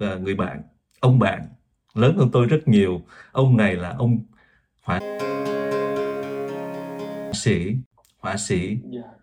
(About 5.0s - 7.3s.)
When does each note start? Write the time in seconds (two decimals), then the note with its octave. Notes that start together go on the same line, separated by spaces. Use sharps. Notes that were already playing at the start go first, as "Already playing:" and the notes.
Already playing: G#3 C4
5.19 C#3 C5
5.45 G#3 C#5
5.71 C#3 C5
5.96 C#3 F4
6.23 C#3
6.48 F3 D#4
6.74 G#3
6.99 G#3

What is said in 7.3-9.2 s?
sĩ họa sĩ